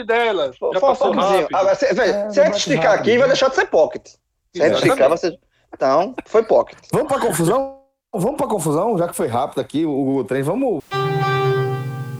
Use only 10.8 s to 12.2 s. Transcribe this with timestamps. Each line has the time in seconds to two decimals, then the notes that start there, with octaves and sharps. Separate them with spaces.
10.91 C#3 G4
11.02 D#3
11.10 C#3
11.20 C3 G4
11.35 A#2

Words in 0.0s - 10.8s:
dela? Foi, foi um pocketzinho. Ah, se, é, se a gente esticar rápido, aqui, né? vai deixar de ser pocket. Se a gente esticar, você. Então, foi pocket. Vamos pra confusão? Vamos para confusão, já que foi rápido aqui o Google Trends. Vamos,